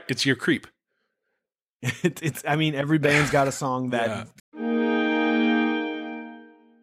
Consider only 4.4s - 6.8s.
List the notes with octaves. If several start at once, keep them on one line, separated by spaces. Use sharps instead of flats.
A#3 D#4 G#4 G5